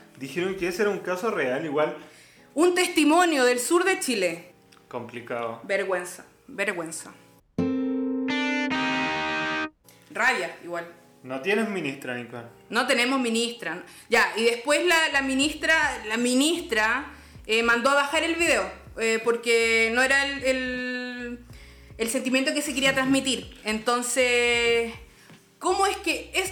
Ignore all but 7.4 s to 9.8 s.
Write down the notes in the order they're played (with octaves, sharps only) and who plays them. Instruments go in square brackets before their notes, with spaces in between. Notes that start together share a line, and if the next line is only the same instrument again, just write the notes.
[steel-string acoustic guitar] C4 A4 A#4
[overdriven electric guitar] D4
D#4 G4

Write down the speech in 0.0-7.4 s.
dijeron que ese era un caso real, igual Un testimonio del sur de Chile. complicado. Vergüenza, vergüenza.